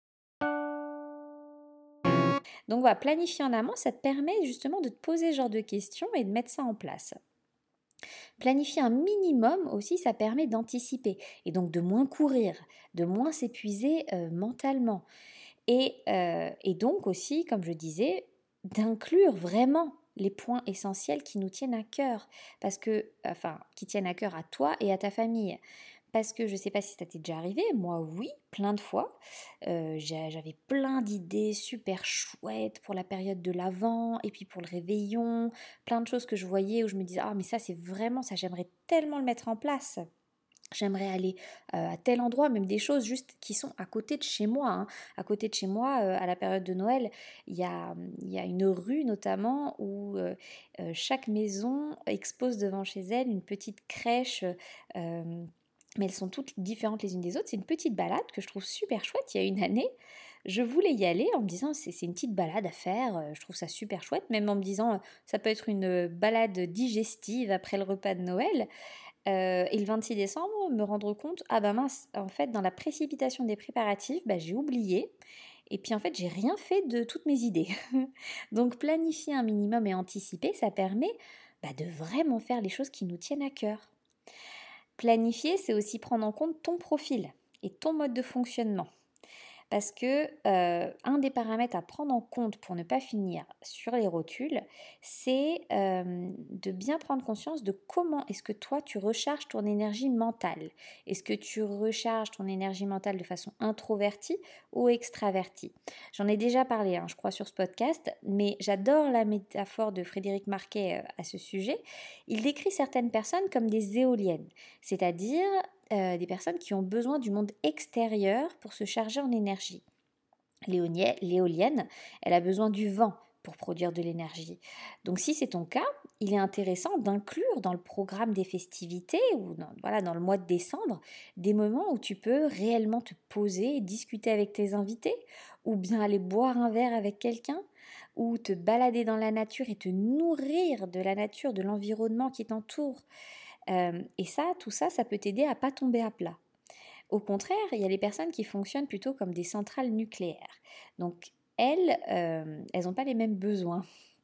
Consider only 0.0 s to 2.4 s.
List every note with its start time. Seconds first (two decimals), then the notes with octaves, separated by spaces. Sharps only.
0.41 D4 F#5
2.05 C3 E3 F3 C#4